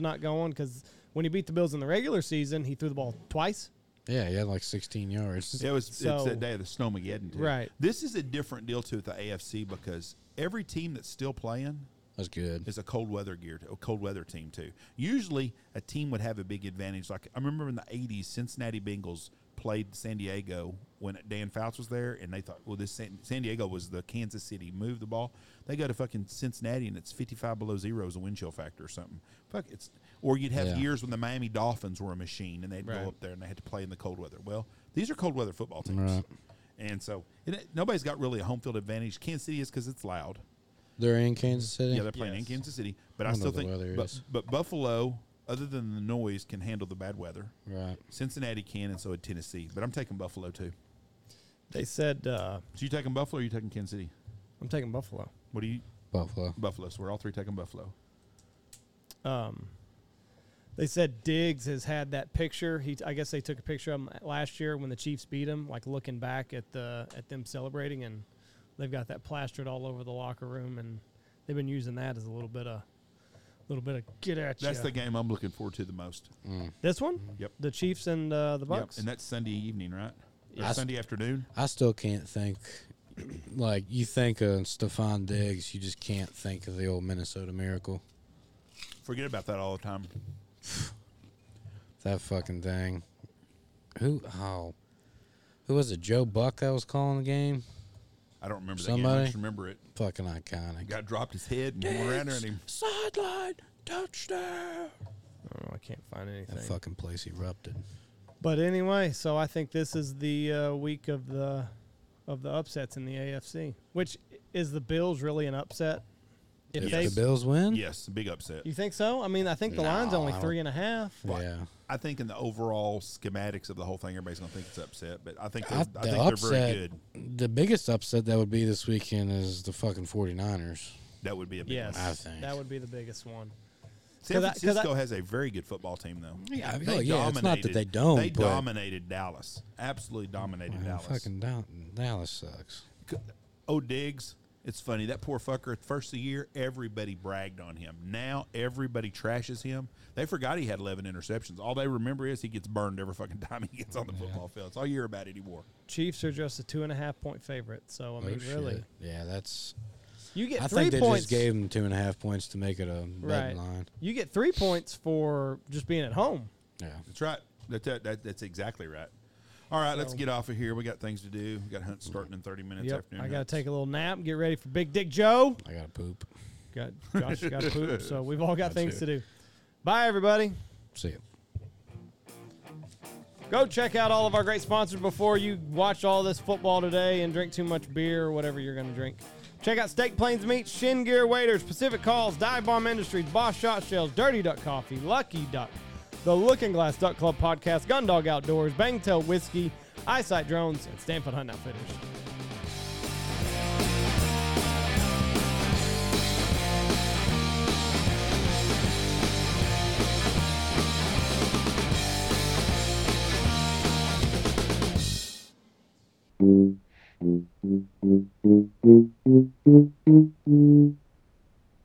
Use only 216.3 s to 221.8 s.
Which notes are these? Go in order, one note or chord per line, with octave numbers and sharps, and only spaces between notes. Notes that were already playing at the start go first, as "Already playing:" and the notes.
G2
F2
G2
G2
G#2
A#2
C3
D3
D#3
D3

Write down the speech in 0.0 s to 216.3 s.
not going? Because when he beat the Bills in the regular season, he threw the ball twice. Yeah, he had like 16 yards. It was So- it's that day of the Snowmageddon, too. Right. This is a different deal too with the AFC because every team that's still playing That's good. is a cold weather gear, a cold weather team too. Usually, a team would have a big advantage. Like I remember in the '80s, Cincinnati Bengals played San Diego when Dan Fouts was there, and they thought, well, this San, San Diego was the Kansas City move the ball. They go to fucking Cincinnati, and it's fifty five below zero as a wind chill factor or something. Fuck, it's or you'd have Yeah. years when the Miami Dolphins were a machine, and they'd Right. go up there and they had to play in the cold weather. Well, these are cold weather football teams, Right. and so it, nobody's got really a home field advantage. Kansas City is because it's loud. They're in Kansas City. Yeah, they're playing in Kansas City, but I, I still think, but, but Buffalo, other than the noise, can handle the bad weather. right. Cincinnati can, and so did Tennessee. But I'm taking Buffalo too. They said uh, So you taking Buffalo? or you taking Kansas City? I'm taking Buffalo. What do you Buffalo. Buffalo? So we're all three taking Buffalo. Um, they said Diggs has had that picture. He, I guess they took a picture of him last year when the Chiefs beat him, like looking back at the at them celebrating, and they've got that plastered all over the locker room, and they've been using that as a little bit of, little bit of get at you. That's ya. the game I'm looking forward to the most. This one, Yep. the Chiefs and uh, the Bucks. Yep. And that's Sunday evening, right? Or I- Sunday afternoon. I still can't think. Like you think of Stefon Diggs, you just can't think of the old Minnesota Miracle. Forget about that all the time. That fucking thing. Who? Oh, who was it? Joe Buck that was calling the game. I don't remember that game. I just remember it. Fucking iconic. Guy dropped his head and went around there and sideline touchdown. oh, I can't find anything. That fucking place erupted. But anyway, so I think this is the uh, week of the of the upsets in the AFC. Which is the Bills really an upset? If If they, the Bills win, yes, big upset. you think so? I mean, I think the No, line's only I don't- three and a half. Well, yeah. I think in the overall schematics of the whole thing, everybody's gonna think it's upset, but I think they're, I, I, the think they're very upset, good. the biggest upset that would be this weekend is the fucking 49ers. That would be a big Yes, one. I think. that would be the biggest one. San 'Cause I- 'cause Francisco I- has a very good football team, though. Yeah, oh, yeah, it's not that they don't, They but- dominated Dallas. Absolutely dominated Man, Dallas. fucking Dal- Dallas sucks. Oh, Diggs. It's funny that poor fucker. At first of the year, everybody bragged on him. Now everybody trashes him. They forgot he had 11 interceptions. All they remember is he gets burned every fucking time he gets on the football field. It's all you hear about anymore. Chiefs are just a two and a half point favorite. So I Oh, mean, shit. really, Yeah, that's. you get I three think they points. just gave them two and a half points to make it a right. line. You get three points for just being at home. Yeah. That's right. That, that, that- that's exactly right. All right, let's get off of here. We got things to do. We got hunt starting in 30 minutes. Yep. Afternoon I got to take a little nap and get ready for Big Dick Joe. I got to poop. Got Josh got to poop. So we've all got Got things to. to do. Bye, everybody. See you. Go check out all of our great sponsors before you watch all this football today and drink too much beer or whatever you're going to drink. Check out Steak Plains Meats, Shin Gear Waiters, Pacific Calls, Dive Bomb Industries, Boss Shot Shells, Dirty Duck Coffee, Lucky Duck, the Looking Glass Duck Club Podcast, Gundog Outdoors, Bangtail Whiskey, Eyesight Drones, and Stanford Hunt Outfitters.